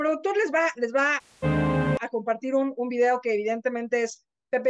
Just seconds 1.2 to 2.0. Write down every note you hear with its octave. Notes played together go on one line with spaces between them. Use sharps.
D#2 D3 G#3 C4 C5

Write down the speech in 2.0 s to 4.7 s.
a compartir un, un video que evidentemente es Pepe